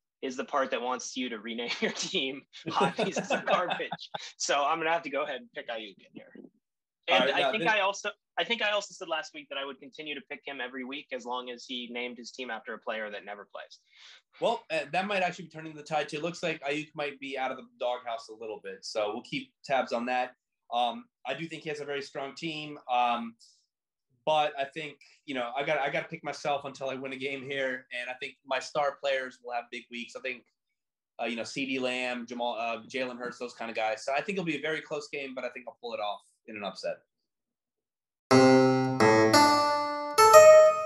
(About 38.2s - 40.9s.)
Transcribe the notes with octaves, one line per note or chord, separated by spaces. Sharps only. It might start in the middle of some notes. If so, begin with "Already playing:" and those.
C3
A2
D4
A4
D#5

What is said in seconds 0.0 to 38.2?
is the part that wants you to rename your team hot pieces of garbage. So I'm gonna have to go ahead and pick Ayuk in here. And right, I think this- I also I think I also said last week that I would continue to pick him every week as long as he named his team after a player that never plays. Well, uh, that might actually be turning the tide too. It looks like Ayuk might be out of the doghouse a little bit, so we'll keep tabs on that. Um, I do think he has a very strong team. Um, but I think you know I got I got to pick myself until I win a game here, and I think my star players will have big weeks. I think uh, you know CeeDee Lamb, Jamal, uh, Jalen Hurts, those kind of guys. So I think it'll be a very close game, but I think I'll pull it off in an upset.